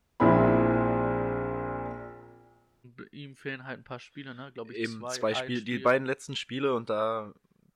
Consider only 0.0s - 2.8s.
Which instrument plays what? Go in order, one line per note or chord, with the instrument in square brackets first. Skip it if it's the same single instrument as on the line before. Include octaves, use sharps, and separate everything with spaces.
[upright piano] A#1 A#2 C4 E4 B5